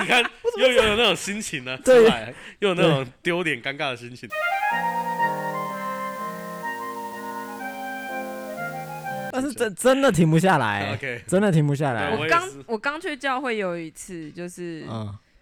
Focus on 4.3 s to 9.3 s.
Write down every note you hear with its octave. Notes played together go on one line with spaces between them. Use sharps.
D#5
F5
G5
G#5
G2 F3 A#3 A#5
A#5
A#5
A#5
G#2 D#3 G3 A#5
A#5
A#5
C6
C3 G3 C4
A#2 F3 G#3 C4
A#2 G#3 C4 A#5
C6
A#5
A#2 G#3 C4 A#5
A#5
A#5
G#5
C#3 G#3 C4 G5
F2 C3 F3 G#3 C4
D#5
F2 D#3 A#3 F5
G5
G#5
F2 C#3 G3 C4 G5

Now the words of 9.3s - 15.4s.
但是真真的停不下来，OK，真的停不下来。我刚我刚去教会有一次，就是，嗯，